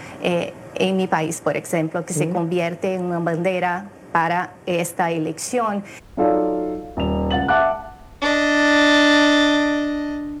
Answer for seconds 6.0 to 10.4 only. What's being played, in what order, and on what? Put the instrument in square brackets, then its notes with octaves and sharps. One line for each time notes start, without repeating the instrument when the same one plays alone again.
[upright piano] F#3 D#4 F4 A4 D5 F5
D#1 F7
C#2 F#5 A6 F#7
E5 F#5 A5 D6 F#6
[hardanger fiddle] D4 D#5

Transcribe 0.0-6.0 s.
Eh, en mi país, por ejemplo, que se convierte en una bandera para esta elección